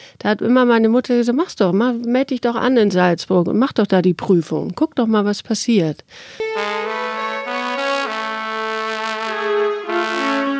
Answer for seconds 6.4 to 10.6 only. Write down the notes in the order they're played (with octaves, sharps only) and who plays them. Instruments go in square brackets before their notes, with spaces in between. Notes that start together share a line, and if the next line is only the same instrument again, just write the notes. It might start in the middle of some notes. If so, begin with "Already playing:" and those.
Already playing: [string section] A4
[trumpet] G#3
[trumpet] A3 [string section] B4
[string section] C#5
[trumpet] B3 [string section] C#5
[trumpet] C#4
[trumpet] A3 [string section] A4
[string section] G#4
[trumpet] A3 [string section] F4
[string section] C#4